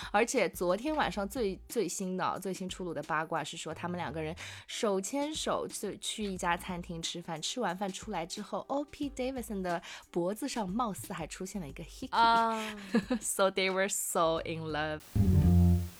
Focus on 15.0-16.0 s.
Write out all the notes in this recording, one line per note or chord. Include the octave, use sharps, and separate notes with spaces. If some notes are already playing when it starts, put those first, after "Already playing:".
G2
F#2
D3
F2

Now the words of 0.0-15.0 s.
而且昨天晚上最最新的、最新出炉的八卦是说，他们两个人 手牵手去去一家餐厅吃饭，吃完饭出来之后，哦，Pete Davidson 的脖子上貌似还出现了一个 so they were so in love.